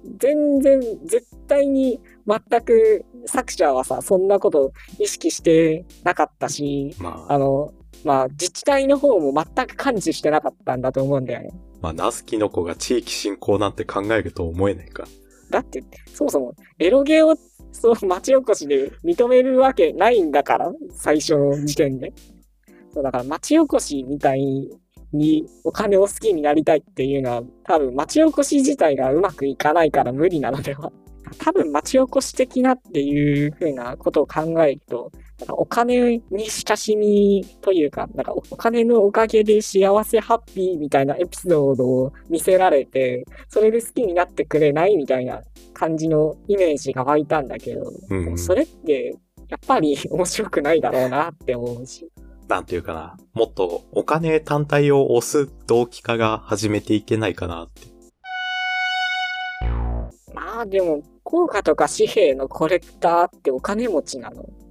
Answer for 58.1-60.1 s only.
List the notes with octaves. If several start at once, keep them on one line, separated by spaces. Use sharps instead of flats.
F#5
A#1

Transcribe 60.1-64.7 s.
まあでも、硬貨とか紙幣のコレクターってお金持ちなのっ